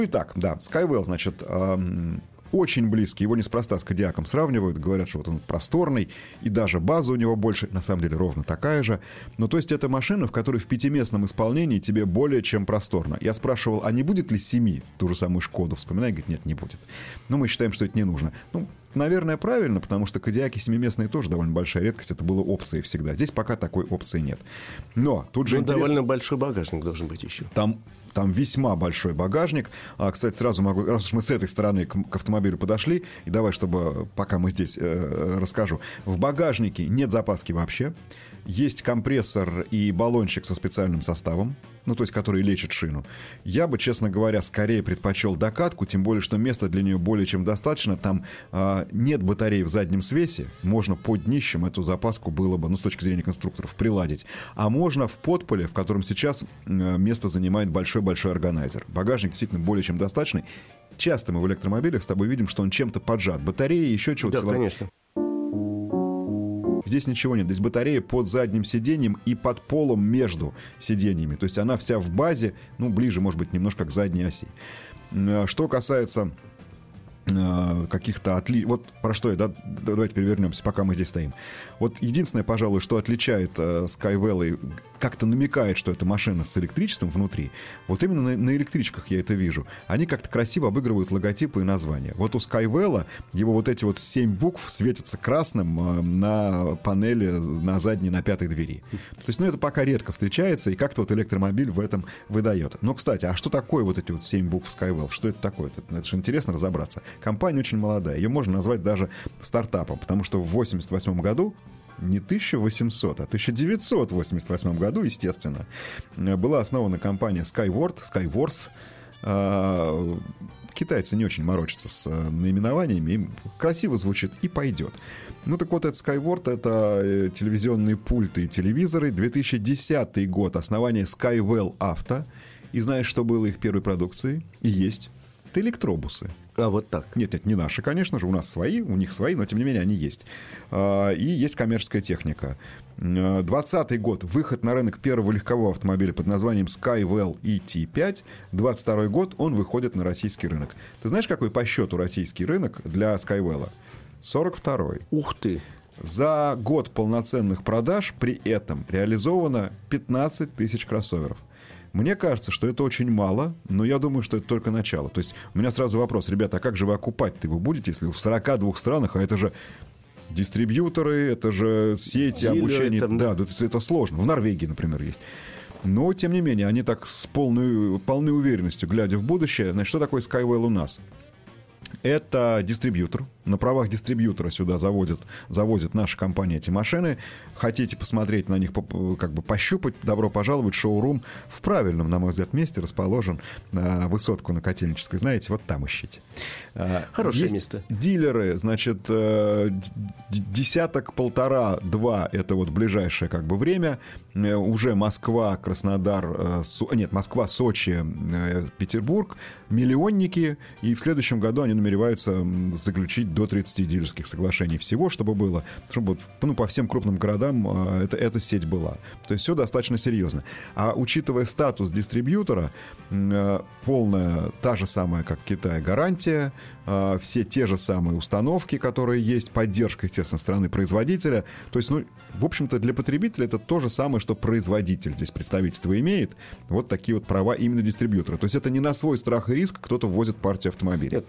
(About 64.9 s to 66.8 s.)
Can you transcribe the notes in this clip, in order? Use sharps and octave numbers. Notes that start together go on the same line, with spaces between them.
A3 D4 F4
G#2
F#3 C#4
G#2
F#3 A3 C#4 F4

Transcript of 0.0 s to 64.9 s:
и так, да, Skywell, значит, очень близкий. Его неспроста с Кадиаком сравнивают. Говорят, что вот он просторный, и даже база у него больше. На самом деле ровно такая же. Ну, то есть, это машина, в которой в пятиместном исполнении тебе более чем просторно. Я спрашивал, а не будет ли семи? Ту же самую Шкоду вспоминай. Говорит, нет, не будет. Но мы считаем, что это не нужно. Ну, наверное, правильно, потому что Кадиаки семиместные тоже довольно большая редкость. Это было опцией всегда. Здесь пока такой опции нет. Но тут же... Ну, интерес... довольно большой багажник должен быть еще. Там там весьма большой багажник. А, кстати, сразу могу, раз уж мы с этой стороны к, к автомобилю подошли, и давай, чтобы пока мы здесь э, расскажу. В багажнике нет запаски вообще. Есть компрессор и баллончик со специальным составом ну, то есть, который лечит шину. Я бы, честно говоря, скорее предпочел докатку, тем более, что места для нее более чем достаточно. Там э, нет батареи в заднем свесе, можно под днищем эту запаску было бы, ну, с точки зрения конструкторов, приладить. А можно в подполе, в котором сейчас э, место занимает большой-большой органайзер. Багажник действительно более чем достаточный часто мы в электромобилях с тобой видим, что он чем-то поджат. Батарея, еще чего-то. Да, конечно.